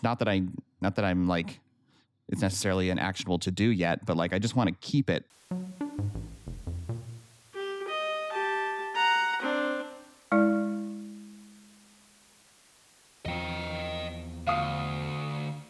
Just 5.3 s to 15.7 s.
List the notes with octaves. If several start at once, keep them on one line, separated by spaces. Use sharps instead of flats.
F#3
D4
G#2
A1
F1
F2
A#2
G4
D#5
G4 A5
F#5 A#5
C4 D4
G#3 E4 D5
E2 F3 C4 D#5 G5
D2 F5 D#6